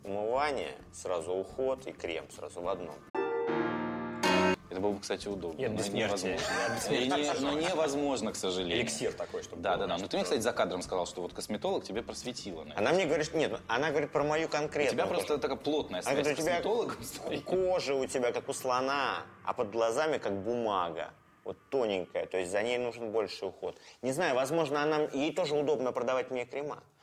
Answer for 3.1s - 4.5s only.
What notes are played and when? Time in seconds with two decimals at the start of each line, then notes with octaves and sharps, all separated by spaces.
3.15 G4 A#4 A5
3.47 D#2 A#2 F3
4.23 F#2 D#4 C#5 E5 A5 D#7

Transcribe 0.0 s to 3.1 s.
Умывание, сразу уход и крем сразу в одном.